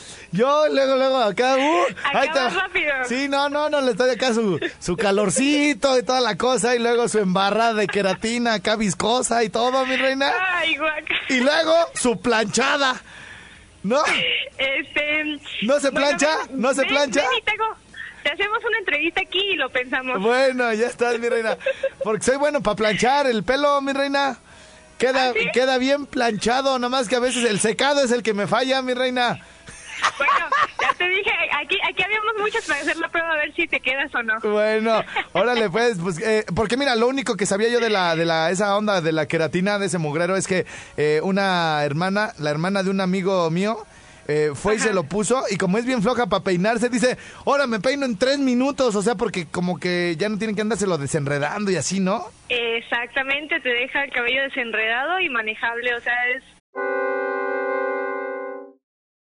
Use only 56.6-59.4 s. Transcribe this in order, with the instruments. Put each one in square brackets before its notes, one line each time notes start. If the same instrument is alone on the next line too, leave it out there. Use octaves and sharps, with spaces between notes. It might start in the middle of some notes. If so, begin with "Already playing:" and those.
[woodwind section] C4 C#4 G4 B4 C5